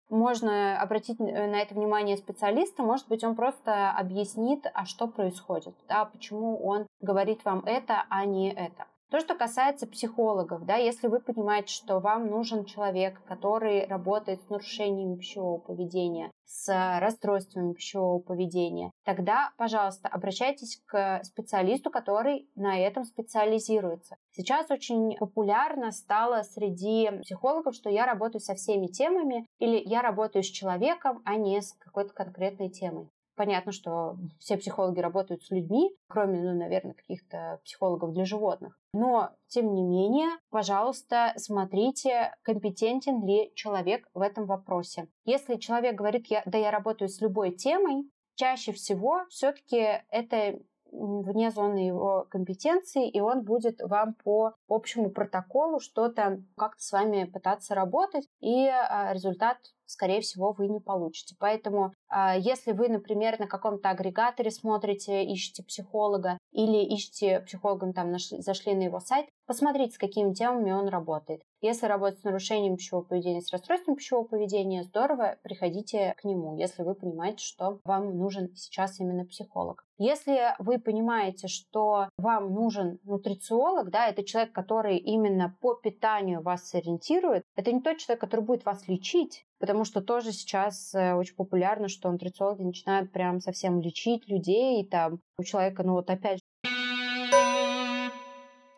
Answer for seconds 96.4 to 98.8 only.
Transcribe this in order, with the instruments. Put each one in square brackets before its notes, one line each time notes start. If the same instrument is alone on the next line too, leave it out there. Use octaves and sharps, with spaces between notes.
[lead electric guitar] B3
[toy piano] C#5 [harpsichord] B5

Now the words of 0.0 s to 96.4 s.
Можно обратить на это внимание специалиста, может быть, он просто объяснит, а что происходит, да, почему он говорит вам это, а не это. То, что касается психологов, да, если вы понимаете, что вам нужен человек, который работает с нарушениями пищевого поведения, с расстройствами пищевого поведения, тогда, пожалуйста, обращайтесь к специалисту, который на этом специализируется. Сейчас очень популярно стало среди психологов, что я работаю со всеми темами или я работаю с человеком, а не с какой-то конкретной темой. Понятно, что все психологи работают с людьми, кроме, ну, наверное, каких-то психологов для животных. Но, тем не менее, пожалуйста, смотрите, компетентен ли человек в этом вопросе. Если человек говорит, я, да я работаю с любой темой, чаще всего все-таки это вне зоны его компетенции, и он будет вам по общему протоколу что-то как-то с вами пытаться работать, и а, результат скорее всего, вы не получите. Поэтому, если вы, например, на каком-то агрегаторе смотрите, ищете психолога или ищете психологом, там нашли, зашли на его сайт, посмотрите, с какими темами он работает. Если работает с нарушением пищевого поведения, с расстройством пищевого поведения, здорово, приходите к нему, если вы понимаете, что вам нужен сейчас именно психолог. Если вы понимаете, что вам нужен нутрициолог, да, это человек, который именно по питанию вас ориентирует, это не тот человек, который будет вас лечить, потому что тоже сейчас э, очень популярно, что нутрициологи начинают прям совсем лечить людей, и там у человека, ну вот опять